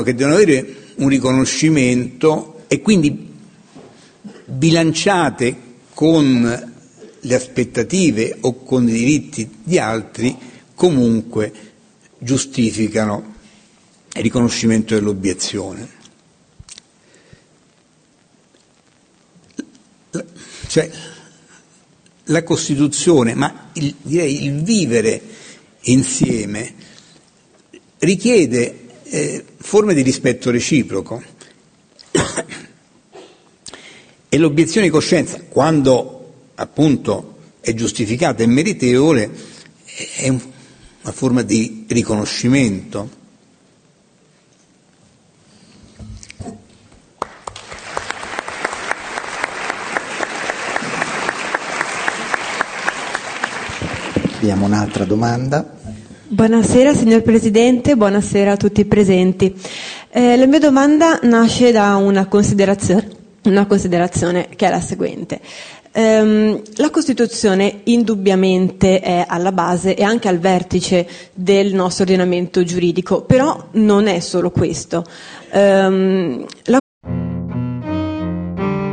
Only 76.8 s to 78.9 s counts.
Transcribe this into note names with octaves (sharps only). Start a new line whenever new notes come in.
F2 B2
B2
F#2 D#4
F2
D3 G3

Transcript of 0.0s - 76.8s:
che devono avere un riconoscimento e quindi bilanciate con le aspettative o con i diritti di altri, comunque giustificano il riconoscimento dell'obiezione. Cioè, la Costituzione, ma il, direi il vivere insieme, richiede eh, forme di rispetto reciproco. e l'obiezione di coscienza, quando appunto è giustificata e meritevole, è una forma di riconoscimento. Abbiamo un'altra domanda. Buonasera signor Presidente, buonasera a tutti i presenti. Eh, la mia domanda nasce da una considerazione, una considerazione che è la seguente. Um, la Costituzione indubbiamente è alla base e anche al vertice del nostro ordinamento giuridico, però non è solo questo. Um, la